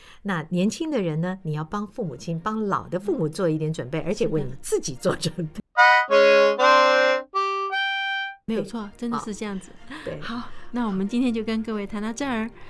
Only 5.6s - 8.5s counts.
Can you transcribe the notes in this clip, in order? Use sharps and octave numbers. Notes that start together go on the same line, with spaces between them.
D#5 F#5 B5
G#3 C#4 C#5
C4 D4 C5
G4
G5